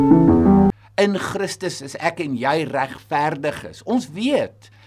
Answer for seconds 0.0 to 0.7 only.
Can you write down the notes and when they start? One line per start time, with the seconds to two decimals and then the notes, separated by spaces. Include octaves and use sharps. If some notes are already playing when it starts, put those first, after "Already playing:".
Already playing: C#3 A4
0.11 E3
0.28 E2
0.45 G3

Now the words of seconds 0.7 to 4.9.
in Christus is ek en jy regverdig is. Ons weet,